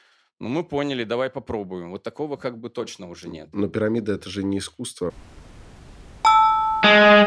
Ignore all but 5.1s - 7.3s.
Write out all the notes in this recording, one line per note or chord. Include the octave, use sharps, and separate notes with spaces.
A5 E6
G#3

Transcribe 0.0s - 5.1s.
ну, мы поняли, давай попробуем. Вот такого как бы точно уже нет. Но пирамида это же не искусство.